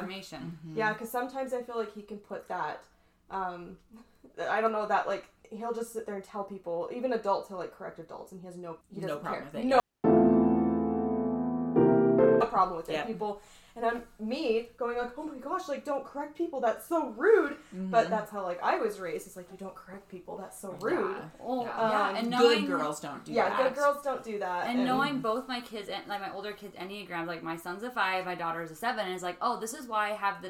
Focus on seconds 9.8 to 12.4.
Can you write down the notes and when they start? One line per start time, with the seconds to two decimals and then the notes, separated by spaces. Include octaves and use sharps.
10.04 E2 E3 A3 C4 F4 A4
11.76 C3 E3 A#3 E4 G4 A#4
12.18 A4 C5